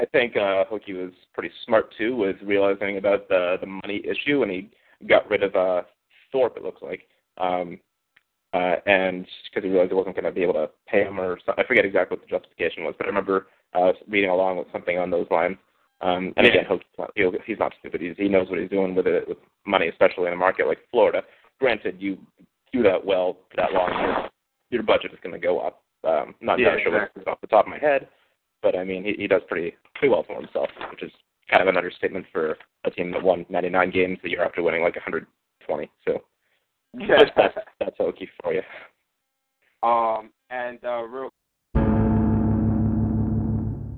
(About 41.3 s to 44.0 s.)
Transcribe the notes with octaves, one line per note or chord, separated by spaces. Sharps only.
G#1 C#2 A2